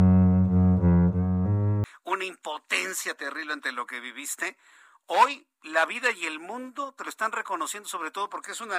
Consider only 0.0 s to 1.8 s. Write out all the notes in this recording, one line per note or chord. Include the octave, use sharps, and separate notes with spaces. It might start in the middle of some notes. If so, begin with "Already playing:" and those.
Already playing: F#2
F#2
F2
F#2
G#2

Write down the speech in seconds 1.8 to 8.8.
una impotencia terrible ante lo que viviste. Hoy la vida y el mundo te lo están reconociendo sobre todo porque es una